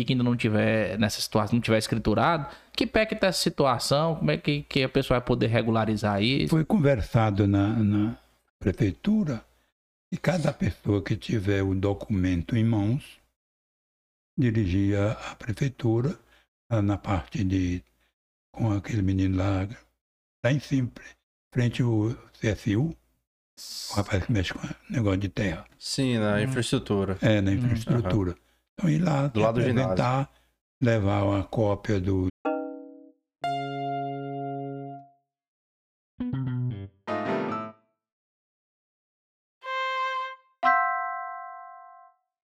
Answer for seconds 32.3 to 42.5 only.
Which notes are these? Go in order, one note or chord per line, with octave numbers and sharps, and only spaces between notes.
C#4 D#4 B4 D#5
C#3 F5
B3
C3
B2
G2
G#2 A3 D#4 F4
C3 D#3 F3 G3 A3 B3
A2 E6
C5
F5 F#5 C6 E6 G6 B6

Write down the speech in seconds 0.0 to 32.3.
que ainda não tiver nessa situação, não tiver escriturado, que pé que tá essa situação, como é que, que a pessoa vai poder regularizar isso? Foi conversado na, na prefeitura e cada pessoa que tiver o documento em mãos dirigia à prefeitura na parte de com aquele menino lá lá em cima frente ao CSU o rapaz que mexe com negócio de terra Sim, na Hum. infraestrutura. é na infraestrutura então ir lá Do lado do apresentar levar uma cópia do